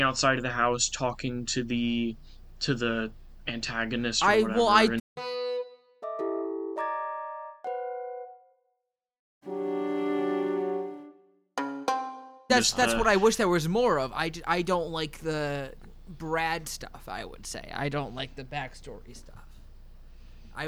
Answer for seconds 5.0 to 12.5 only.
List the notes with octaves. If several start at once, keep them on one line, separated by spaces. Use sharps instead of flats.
B3
A4 D#5 E5 D6
E4 G4 A4
D5 D#5 A#5 D6 G#6 A6
B4 C5 F#5
F#3 D4 G4
C#3
C4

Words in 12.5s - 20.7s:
just, that's uh, what I wish there was more of. I I don't like the Brad stuff. I would say I don't like the backstory stuff. I